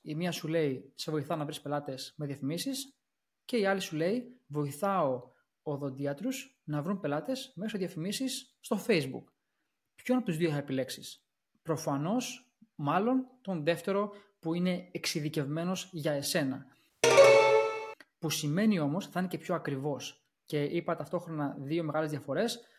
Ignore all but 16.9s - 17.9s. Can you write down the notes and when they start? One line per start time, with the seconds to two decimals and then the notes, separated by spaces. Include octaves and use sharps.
17.04 A#4
17.11 G4
17.17 C#5
17.24 A4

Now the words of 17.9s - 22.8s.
Που σημαίνει όμως θα είναι και πιο ακριβώς. Και είπα ταυτόχρονα δύο μεγάλες διαφορές